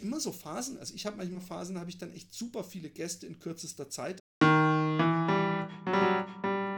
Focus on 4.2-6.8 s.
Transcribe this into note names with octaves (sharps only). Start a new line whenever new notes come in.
D#3
E3
G3
F#3
G3
F#3
G3